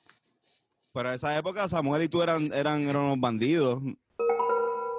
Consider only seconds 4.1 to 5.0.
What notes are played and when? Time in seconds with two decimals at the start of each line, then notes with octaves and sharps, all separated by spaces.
4.19 A#4
4.29 G5
4.39 B5
4.49 B4